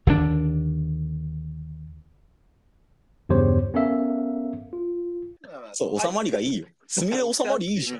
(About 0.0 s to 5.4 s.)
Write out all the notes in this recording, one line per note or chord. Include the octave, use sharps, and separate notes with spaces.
D#2 D3 D#3 D4
E2 G2 C#3 G4 C5 C#5
B3 C#4 A4 A#4 E5 F5
F4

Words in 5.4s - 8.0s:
まあまあそう、収まりがいいよ。すみれ収まりいいじゃん。